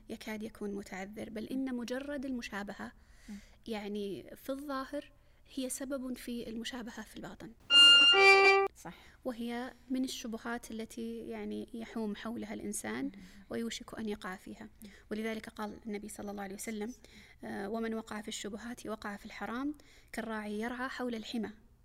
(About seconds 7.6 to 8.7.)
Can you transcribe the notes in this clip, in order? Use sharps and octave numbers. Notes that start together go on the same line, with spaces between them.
F6
G4 D7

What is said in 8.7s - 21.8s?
صح. وهي من الشبهات التي يعني يحوم حولها الإنسان ويوشك أن يقع فيها. ولذلك قال النبي صلى الله عليه وسلم آه، ومن وقع في الشبهات وقع في الحرام كالراعي يرعى حول الحمى